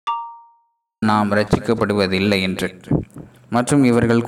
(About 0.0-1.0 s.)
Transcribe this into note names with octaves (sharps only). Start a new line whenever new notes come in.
A#5 D6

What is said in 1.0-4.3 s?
நாம் ரட்சிக்கப்படுவதில்லை என்று. மற்றும் இவர்கள்